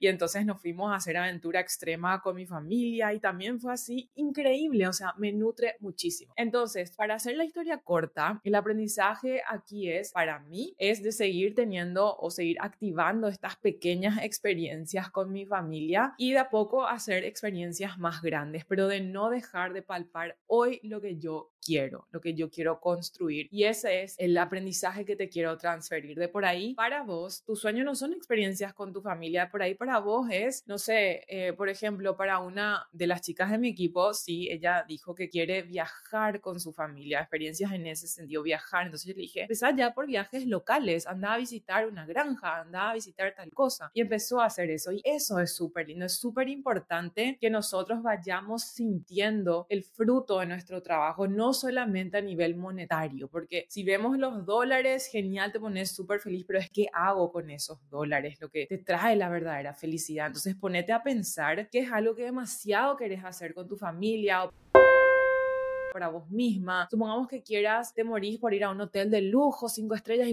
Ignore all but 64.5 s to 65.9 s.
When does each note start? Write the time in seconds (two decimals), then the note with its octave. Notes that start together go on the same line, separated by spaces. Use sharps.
64.75 C5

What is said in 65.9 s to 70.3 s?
para vos misma. Supongamos que quieras, te morís por ir a un hotel de lujo, cinco estrellas, y